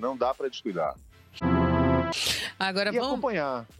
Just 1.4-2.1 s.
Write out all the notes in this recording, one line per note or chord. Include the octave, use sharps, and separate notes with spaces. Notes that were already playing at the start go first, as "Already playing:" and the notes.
Already playing: E2 C3 F3 E4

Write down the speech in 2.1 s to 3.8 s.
Agora e vamos... acompanhar.